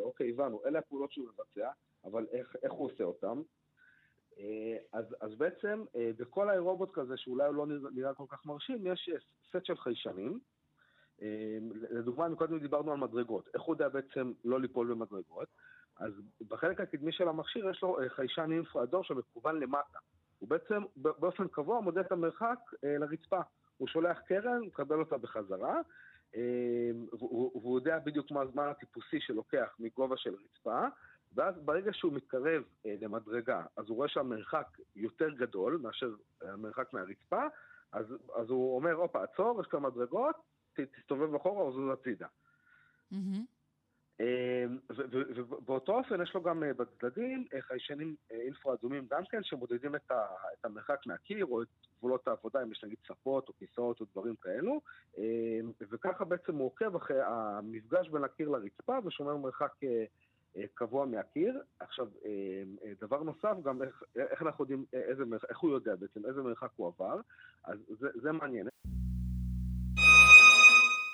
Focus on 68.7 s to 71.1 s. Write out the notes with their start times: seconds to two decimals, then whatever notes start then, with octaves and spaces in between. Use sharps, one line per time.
68.85 B1
70.00 D#6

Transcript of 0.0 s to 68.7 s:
אוקיי, הבנו, אלה הפעולות שהוא מבצע, אבל איך, איך הוא עושה אותן? אה, אז, אז בעצם אה, בכל האירובוט כזה, שאולי הוא לא נראה, כל כך מרשים, יש אה, סט של חיישנים. אה, לדוגמה, מקודם דיברנו על מדרגות. איך הוא יודע בעצם לא ליפול במדרגות? אז בחלק הקדמי של המכשיר יש לו אה, חיישן אינפרה אדום שמכוון למטה. הוא בעצם באופן קבוע מודד את המרחק אה, לרצפה. הוא שולח קרן, מקבל אותה בחזרה, אה, והוא יודע בדיוק מה הזמן הטיפוסי שלוקח מגובה של רצפה, ואז ברגע שהוא מתקרב אה, למדרגה, אז הוא רואה שהמרחק יותר גדול מאשר המרחק מהרצפה, אז, אז הוא אומר, הופה, עצור, יש כאן מדרגות, תסתובב אחורה או זוז הצידה. ו- ובאותו אופן יש לו גם אה, בצדדים אה, חיישנים אה, אינפרה-אדומים גם כן, שמודדים את המרחק מהקיר או את גבולות העבודה, אם יש נגיד צפות או כיסאות או דברים כאלו, אה, וככה בעצם הוא עוקב אחרי המפגש בין הקיר לרצפה ושומר מרחק קבוע מהקיר. עכשיו, אה, דבר נוסף, גם איך, איך אנחנו יודעים, איזה, איך הוא יודע בעצם איזה מרחק הוא עבר, אז זה, זה מעניין.